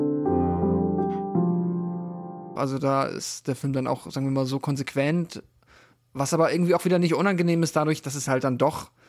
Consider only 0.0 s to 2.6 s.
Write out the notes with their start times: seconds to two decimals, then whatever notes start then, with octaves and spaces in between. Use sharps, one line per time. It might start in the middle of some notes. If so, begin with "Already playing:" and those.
Already playing: D3 C4
0.25 F2 G4
0.62 G3
0.98 G4
1.35 F3